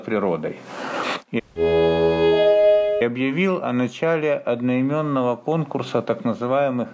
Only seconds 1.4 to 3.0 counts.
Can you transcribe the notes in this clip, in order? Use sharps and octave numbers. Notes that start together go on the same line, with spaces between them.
E2 G#4
D#5